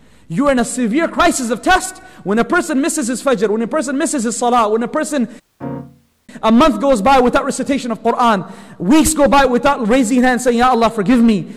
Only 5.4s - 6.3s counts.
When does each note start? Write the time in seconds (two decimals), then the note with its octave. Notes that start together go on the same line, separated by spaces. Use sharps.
5.60 E2 C#3 F3 A#3 C#4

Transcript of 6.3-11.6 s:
a month goes by without recitation of Quran, weeks go by without raising hands saying, Ya Allah, forgive me.